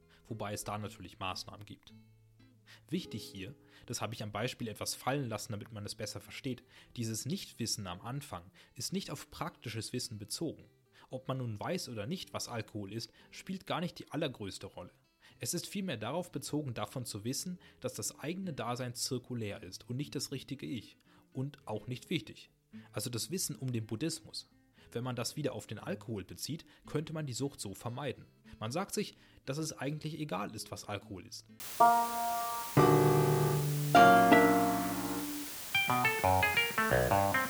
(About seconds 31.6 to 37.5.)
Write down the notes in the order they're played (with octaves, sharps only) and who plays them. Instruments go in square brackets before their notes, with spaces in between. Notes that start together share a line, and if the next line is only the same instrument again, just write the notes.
[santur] A#3
[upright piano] D#1 F#4 D6 [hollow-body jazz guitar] D3
[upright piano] B1 A#2 C#4 [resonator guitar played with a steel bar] A#3 F5
[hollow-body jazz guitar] D4 A#4 E5
[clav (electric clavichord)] G5
B2
A4
F#2
G#4
A#4
A3
B1
G2
C4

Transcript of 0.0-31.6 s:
Wobei es da natürlich Maßnahmen gibt. Wichtig hier, das habe ich am Beispiel etwas fallen lassen, damit man es besser versteht, dieses Nichtwissen am Anfang ist nicht auf praktisches Wissen bezogen. Ob man nun weiß oder nicht, was Alkohol ist, spielt gar nicht die allergrößte Rolle. Es ist vielmehr darauf bezogen, davon zu wissen, dass das eigene Dasein zirkulär ist und nicht das richtige Ich und auch nicht wichtig. Also das Wissen um den Buddhismus. Wenn man das wieder auf den Alkohol bezieht, könnte man die Sucht so vermeiden. Man sagt sich, dass es eigentlich egal ist, was Alkohol ist.